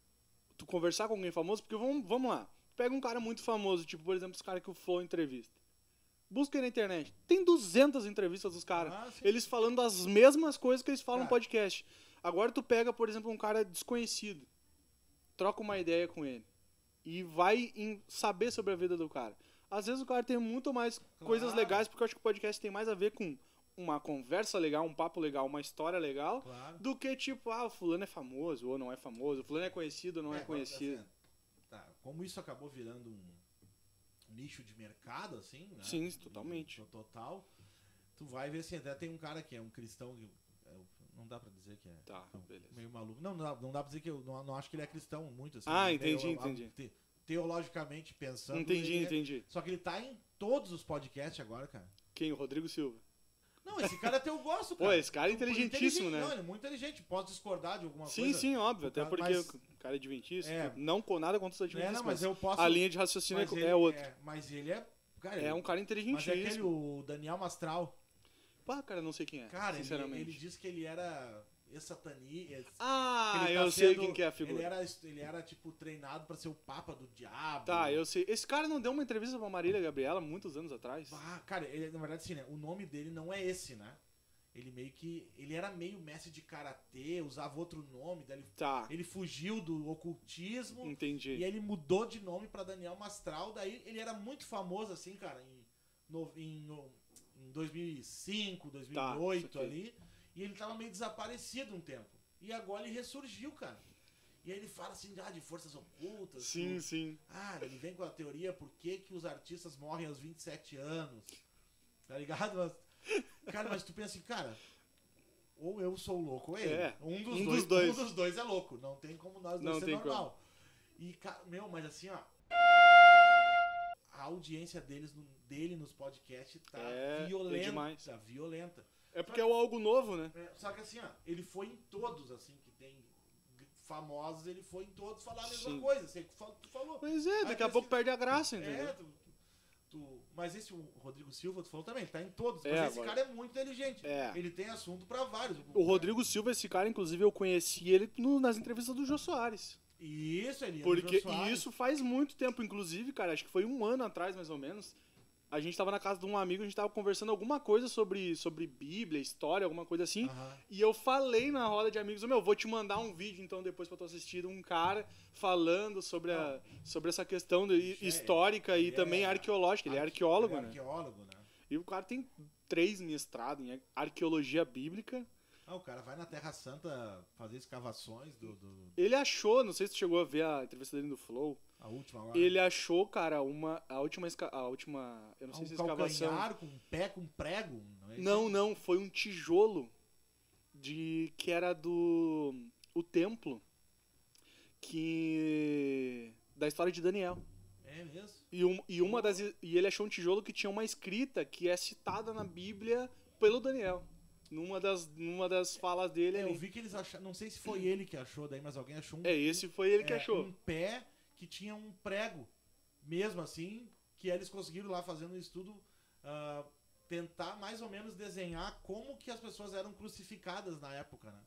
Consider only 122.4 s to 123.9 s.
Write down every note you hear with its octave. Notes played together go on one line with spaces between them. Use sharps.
F5